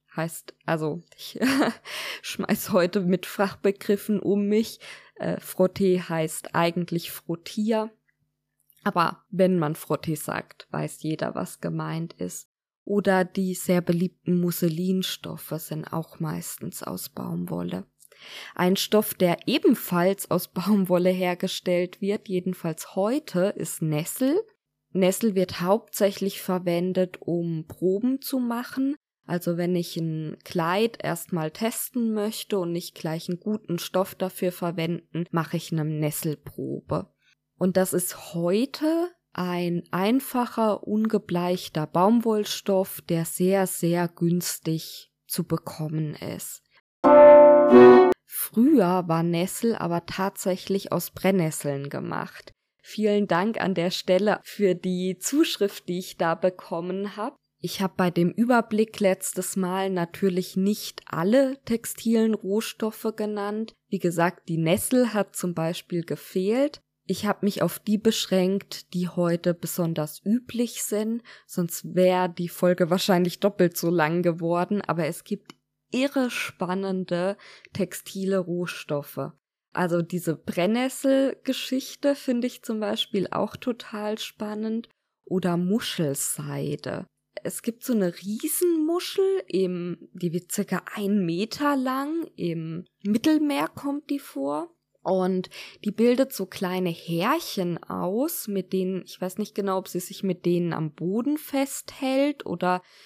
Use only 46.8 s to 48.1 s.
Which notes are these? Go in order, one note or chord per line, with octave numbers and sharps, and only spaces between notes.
F3 C4 D4
B3 F#4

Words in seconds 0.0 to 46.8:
heißt, also ich schmeiß heute mit Fachbegriffen um mich. Äh, Frottee heißt eigentlich Frottier. Aber wenn man Frottee sagt, weiß jeder, was gemeint ist. Oder die sehr beliebten Musselinstoffe sind auch meistens aus Baumwolle. Ein Stoff, der ebenfalls aus Baumwolle hergestellt wird, jedenfalls heute, ist Nessel. Nessel wird hauptsächlich verwendet, um Proben zu machen. Also wenn ich ein Kleid erstmal testen möchte und nicht gleich einen guten Stoff dafür verwenden, mache ich eine Nesselprobe. Und das ist heute ein einfacher, ungebleichter Baumwollstoff, der sehr, sehr günstig zu bekommen ist.